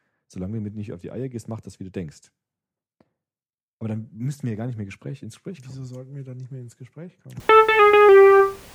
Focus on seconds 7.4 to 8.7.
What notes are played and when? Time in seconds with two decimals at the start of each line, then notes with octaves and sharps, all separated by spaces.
7.49 A4
7.68 A4
7.79 G#4
7.93 G#4
8.09 G4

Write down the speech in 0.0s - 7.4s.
Solange du mir nicht auf die Eier gehst, mach das, wie du denkst. Aber dann müssten wir ja gar nicht mehr Gespräch, ins Gespräch kommen. wieso sollten wir da nicht mehr ins Gespräch kommen?